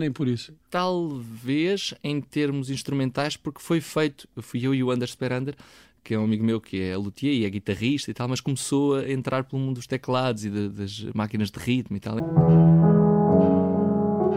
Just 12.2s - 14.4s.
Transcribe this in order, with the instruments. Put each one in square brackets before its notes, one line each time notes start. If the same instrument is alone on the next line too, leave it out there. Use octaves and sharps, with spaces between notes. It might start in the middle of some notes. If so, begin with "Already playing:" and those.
Already playing: [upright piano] E3
E2
G#3
F#2
G#3
F#4